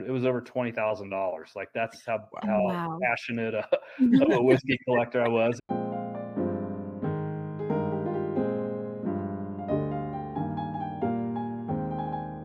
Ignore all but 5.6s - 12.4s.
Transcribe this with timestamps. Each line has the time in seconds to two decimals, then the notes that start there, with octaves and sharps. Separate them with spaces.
5.69 A#2 F3 G#3 C4 G5
5.92 F5
6.15 D5
6.36 G2 F3 G#3 C4
7.02 G#2 D#3 G#3
7.59 G#4
7.70 G2 D#3 G#3 A#4
7.91 G4
8.06 F4
8.14 G4
8.36 A#2 G#3 C4 G#4
9.03 G2 F3 G#3
9.58 F5
9.68 D2 D3 G3 D#5
9.91 F5
10.13 G5
10.36 G2 D#3 A#3 G#5
10.57 G#5
10.74 G#5
10.80 G5
11.01 A#2 G3 A#3 F5
11.36 G#5
11.68 D#2 D#3 G#3 C4 G5
11.91 G5
11.98 G#5
12.06 G5
12.12 G#5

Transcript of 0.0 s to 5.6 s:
It was over twenty thousand dollars. Like that's how how Wow. passionate a, of a whiskey collector I was.